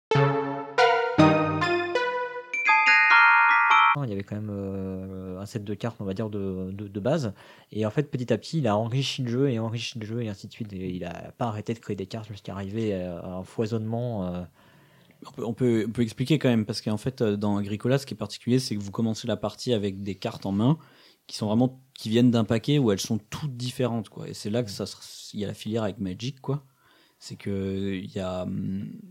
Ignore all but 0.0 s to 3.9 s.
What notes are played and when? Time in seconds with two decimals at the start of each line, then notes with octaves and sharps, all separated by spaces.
0.11 C#3 A4
0.78 A#4 B4 F5 F#5 F6
1.18 G2 D#3 D#4 D#6
1.61 F4 A6 D#7
1.95 B4
2.54 D7
2.65 A5 D#6 G#6 C7 D#7
2.86 F#6 G#6 A#6 C7 D#7 F7
3.10 A#5 C#6 D6 F6 F#6 C7
3.49 D6 B6
3.70 A5 A#5 C#6 E6 D7 G7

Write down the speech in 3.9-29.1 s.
hein. Il y avait quand même euh, un set de cartes, on va dire, de, de, base. Et en fait, petit à petit, il a enrichi le jeu et enrichi le jeu et ainsi de suite. Il a pas arrêté de créer des cartes jusqu'à arriver à un foisonnement. On peut, on, peut, expliquer quand même, parce qu'en fait, dans Agricola, ce qui est particulier, c'est que vous commencez la partie avec des cartes en main qui sont vraiment qui viennent d'un paquet où elles sont toutes différentes. Et c'est là que ça, il y a la filière avec Magic, quoi. C'est que il y a hum,